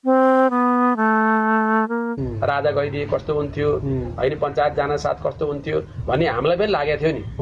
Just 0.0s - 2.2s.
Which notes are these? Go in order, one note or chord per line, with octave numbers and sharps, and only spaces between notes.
C4
B3
A3
A#3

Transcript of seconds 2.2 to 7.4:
राजा गइदिए कस्तो हुन्थ्यो? होइन पञ्चायत जान साथ कस्तो हुन्थ्यो? भन्ने हामीलाई पनि लागेको थियो नि।